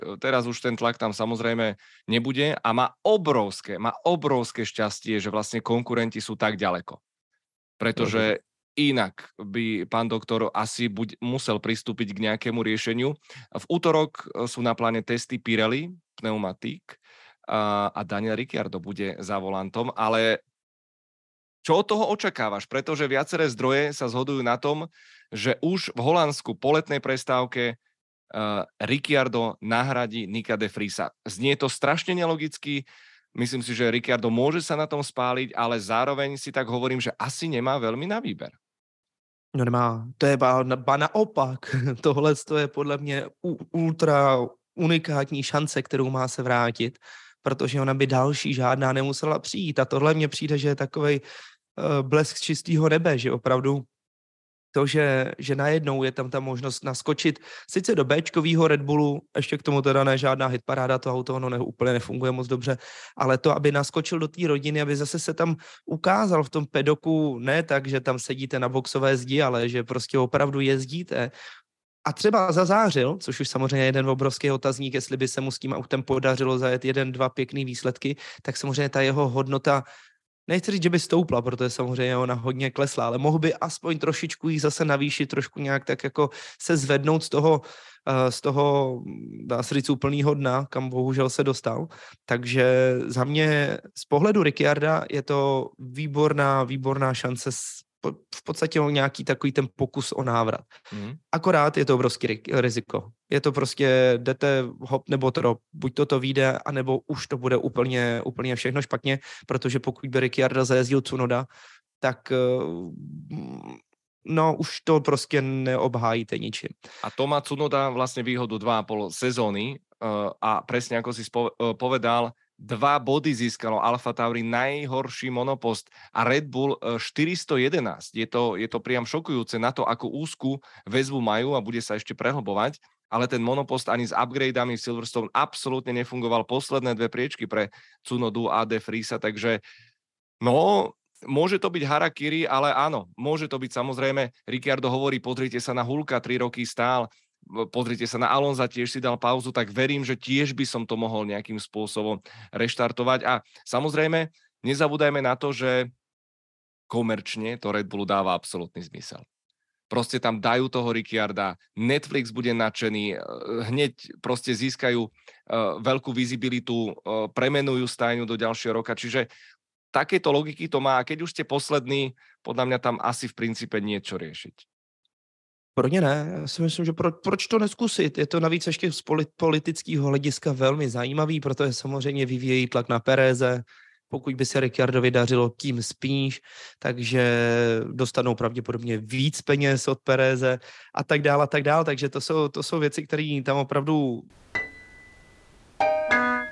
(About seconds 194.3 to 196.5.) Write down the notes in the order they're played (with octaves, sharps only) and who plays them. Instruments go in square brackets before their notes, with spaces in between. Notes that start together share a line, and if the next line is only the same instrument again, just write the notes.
[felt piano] B6
[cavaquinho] D#4 [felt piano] G5 D7
[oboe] B3 [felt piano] G#6 C7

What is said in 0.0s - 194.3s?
teraz už ten tlak tam samozrejme nebude a má obrovské, má obrovské šťastie, že vlastne konkurenti sú tak ďaleko. Pretože inak by pán doktor asi buď musel pristúpiť k nejakému riešeniu. V útorok e, sú na pláne testy Pirelli, pneumatík a, a Daniel Ricciardo bude za volantom, ale čo od toho očakávaš? Pretože viaceré zdroje sa zhodujú na tom, že už v Holandsku po letnej prestávke uh, Ricciardo nahradí Nika de Frisa. Znie to strašne nelogicky, myslím si, že Ricciardo môže sa na tom spáliť, ale zároveň si tak hovorím, že asi nemá veľmi na výber. No nemá, to je ba, ba naopak. Tohle je podle mě ultra unikátní šance, kterou má se vrátit, protože ona by další žádná nemusela přijít. A tohle mně přijde, že je takový uh, blesk čistého nebe, že opravdu to, že, že najednou je tam ta možnost naskočit. Sice do Bčkového Red Bullu, ještě k tomu teda ne žádná hitparáda, to auto ono ne, úplně nefunguje moc dobře, ale to, aby naskočil do té rodiny, aby zase se tam ukázal v tom pedoku, ne tak, že tam sedíte na boxové zdi, ale že prostě opravdu jezdíte, a třeba zazářil, což už samozřejmě jeden obrovský otazník, jestli by se mu s tím autem podařilo zajet jeden, dva pěkný výsledky, tak samozřejmě ta jeho hodnota nechci říct, že by stoupla, protože samozřejmě ona hodně klesla, ale mohl by aspoň trošičku jí zase navýšit, trošku nějak tak jako se zvednout z toho, eh, z toho, dá se říct, úplnýho dna, kam bohužel se dostal. Takže za mě z pohledu Ricciarda je to výborná, výborná šance v podstatě o nějaký takový ten pokus o návrat. Mm. Akorát je to obrovský riziko. Je to prostě, jdete hop nebo trop, buď to to vyjde, anebo už to bude úplně, úplně všechno špatně, protože pokud by Ricciarda zajezdil Cunoda, tak uh, no už to prostě neobhájíte ničím. A to má Cunoda vlastně výhodu 2,5 sezóny uh, a presne ako si uh, povedal, dva body získalo Alfa Tauri, najhorší monopost a Red Bull 411. Je to, je to priam šokujúce na to, ako úzku väzbu majú a bude sa ešte prehlbovať ale ten monopost ani s upgradeami Silverstone absolútne nefungoval. Posledné dve priečky pre Cunodu a De Friesa, takže no, môže to byť harakiri, ale áno, môže to byť samozrejme. Ricciardo hovorí, pozrite sa na Hulka, tri roky stál, pozrite sa na Alonza, tiež si dal pauzu, tak verím, že tiež by som to mohol nejakým spôsobom reštartovať. A samozrejme, nezabúdajme na to, že komerčne to Red Bullu dáva absolútny zmysel proste tam dajú toho Ricciarda, Netflix bude nadšený, eh, hneď proste získajú uh, veľkú vizibilitu, uh, premenujú stajňu do ďalšieho roka, čiže takéto logiky to má a keď už ste poslední, podľa mňa tam asi v princípe niečo riešiť. Pro ně ne, já si myslím, že pro, proč to neskusit? Je to navíc ještě z politického hlediska velmi zajímavý, protože samozřejmě vyvíjejí tlak na Pereze, pokud by se Ricciardovi dařilo, tím spíš, takže dostanou pravděpodobně víc peněz od Pereze a tak dále a tak dále, takže to jsou, to jsou věci, které tam opravdu